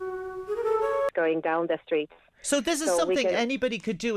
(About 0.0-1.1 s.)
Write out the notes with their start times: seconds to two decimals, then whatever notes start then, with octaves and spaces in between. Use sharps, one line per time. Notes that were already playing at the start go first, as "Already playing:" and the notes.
Already playing: F#4
0.48 G#4
0.56 A#4
0.64 A4
0.81 C#5